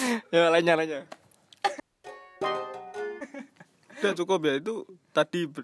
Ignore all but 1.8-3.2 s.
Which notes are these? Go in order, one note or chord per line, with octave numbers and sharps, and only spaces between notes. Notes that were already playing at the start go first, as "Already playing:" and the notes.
F#4 G#4 C#5
D#3 B3 D4 G4 D#5 C6
C5 A5
F#3
G#3 A#3 F4